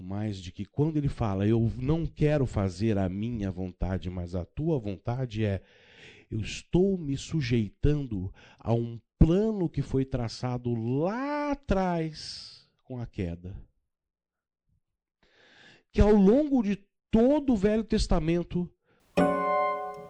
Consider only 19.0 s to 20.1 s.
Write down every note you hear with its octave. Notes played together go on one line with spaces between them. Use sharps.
F#2 B3 G#4 C#5 D5 F#5 C6